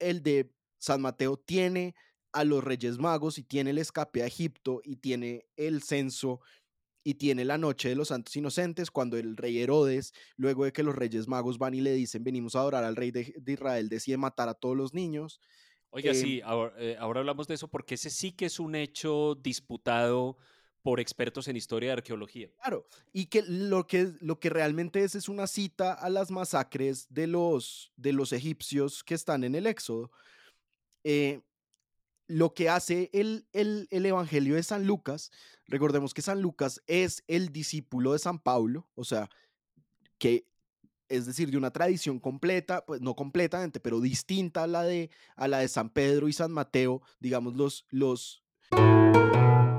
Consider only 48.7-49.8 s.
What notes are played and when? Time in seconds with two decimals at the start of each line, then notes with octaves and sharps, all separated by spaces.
48.72 A2 F#4
49.14 A#4
49.33 B2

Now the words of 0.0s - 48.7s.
el de San Mateo tiene a los Reyes Magos y tiene el escape a Egipto y tiene el censo y tiene la noche de los santos inocentes cuando el rey Herodes, luego de que los Reyes Magos van y le dicen venimos a adorar al rey de, Israel, decide matar a todos los niños. Oiga, sí, em, ahora, eh, ahora, hablamos de eso porque ese sí que es un hecho disputado por expertos en historia y arqueología. Claro, y que lo que, lo que realmente es es una cita a las masacres de los, de los egipcios que están en el Éxodo. Eh, lo que hace el, el, el, Evangelio de San Lucas, recordemos que San Lucas es el discípulo de San Pablo, o sea, que es decir, de una tradición completa, pues no completamente, pero distinta a la de, a la de San Pedro y San Mateo, digamos, los, los,